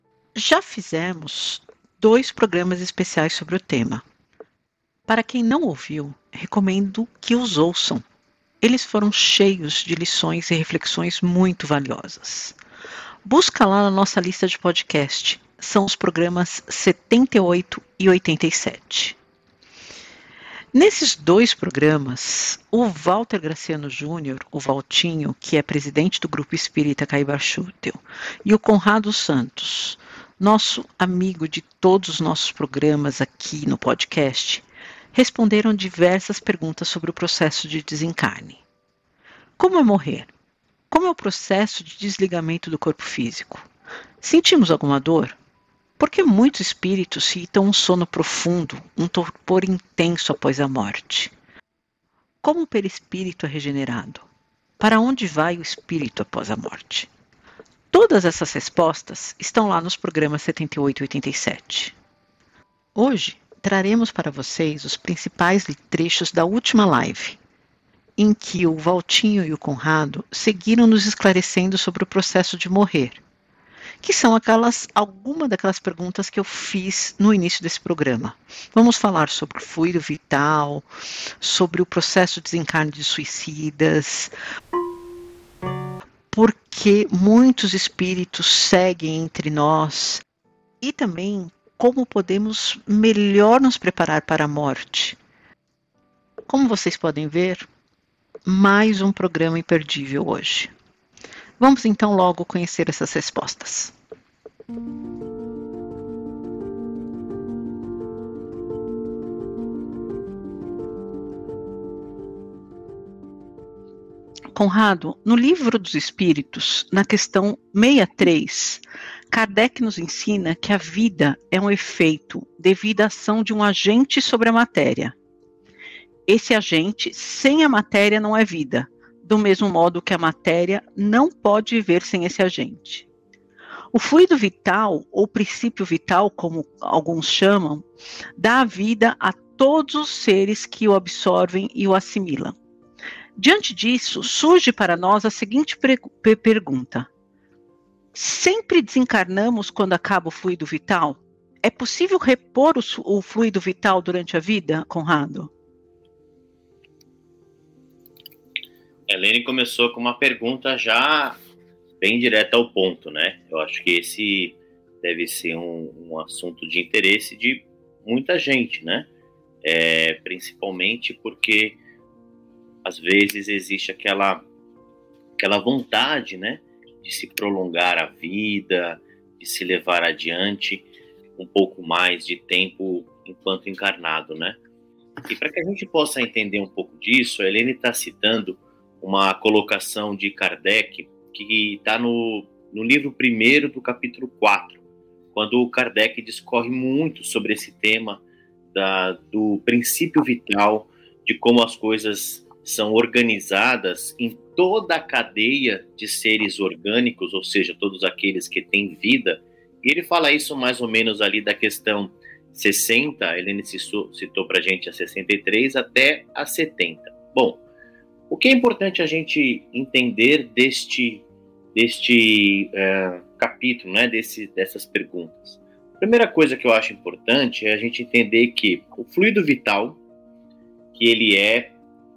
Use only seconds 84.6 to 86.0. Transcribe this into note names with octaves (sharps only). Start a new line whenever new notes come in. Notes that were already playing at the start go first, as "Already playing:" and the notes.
F4 C6
C#3 F#3 C#4 D5